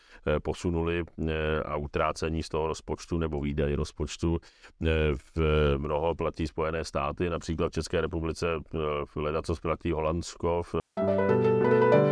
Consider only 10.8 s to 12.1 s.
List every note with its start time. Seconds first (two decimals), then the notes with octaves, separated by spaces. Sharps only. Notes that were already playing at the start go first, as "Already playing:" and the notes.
10.97 G2 G3 E5
11.08 D5
11.18 B4
11.28 B2 G3 A4
11.44 A4
11.61 B2 A3 B4
11.71 A4
11.82 B4
11.92 D3 G3 D5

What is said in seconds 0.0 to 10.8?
eh, posunuli a utrácení z toho rozpočtu nebo výdaje rozpočtu v mnoho platí Spojené státy, například v České republice hledat, co platí Holandsko